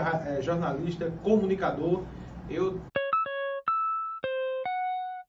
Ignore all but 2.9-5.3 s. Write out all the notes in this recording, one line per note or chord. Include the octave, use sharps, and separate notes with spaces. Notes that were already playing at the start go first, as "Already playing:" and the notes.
C#5
E6
C#5
E6
C5
F#5